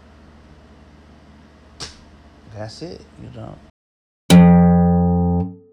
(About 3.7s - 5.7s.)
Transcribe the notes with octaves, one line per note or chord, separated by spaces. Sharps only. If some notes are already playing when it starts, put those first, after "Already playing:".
F2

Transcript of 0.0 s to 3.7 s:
That's it, you know.